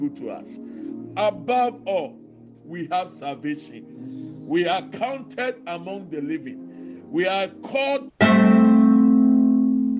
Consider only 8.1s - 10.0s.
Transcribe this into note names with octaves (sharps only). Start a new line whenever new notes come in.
A3 C4 E5